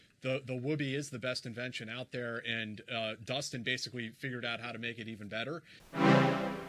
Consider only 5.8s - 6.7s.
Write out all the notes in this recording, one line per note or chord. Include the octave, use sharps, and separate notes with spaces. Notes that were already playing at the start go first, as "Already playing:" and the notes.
C#3 E3 G3 C4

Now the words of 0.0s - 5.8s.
the the Woobie is the best invention out there, and uh, Dustin basically figured out how to make it even better.